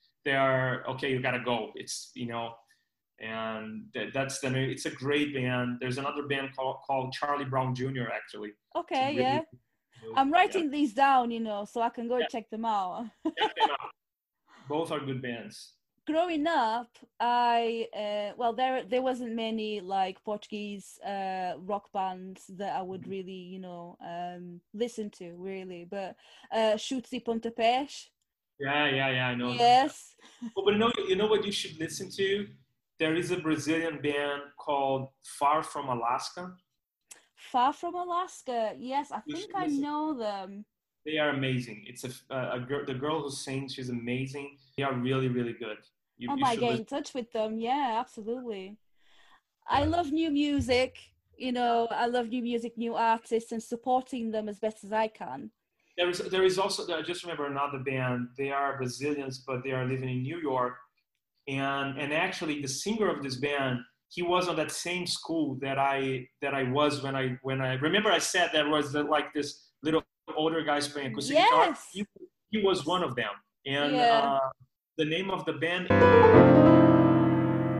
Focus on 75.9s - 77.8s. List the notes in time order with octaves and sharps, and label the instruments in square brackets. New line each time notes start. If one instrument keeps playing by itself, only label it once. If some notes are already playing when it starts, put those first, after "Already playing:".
Already playing: [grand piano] G2 E3 G3 B3 [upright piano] B4 C5
[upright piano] B4
A#4
A4
[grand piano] C3 F3 A3 C4 F4 [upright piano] D#4
[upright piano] D4
D#4
E4